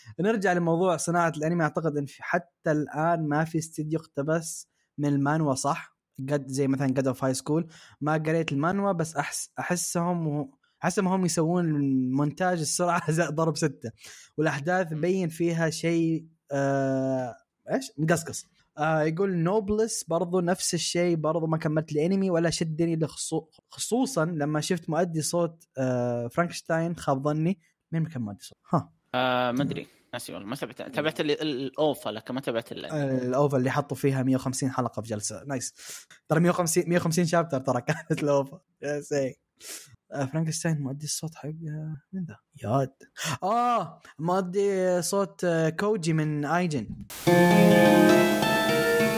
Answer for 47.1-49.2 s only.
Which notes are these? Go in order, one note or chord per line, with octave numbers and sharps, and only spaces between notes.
F3
G#3
F3
D#4
E5
A5
A#4
A3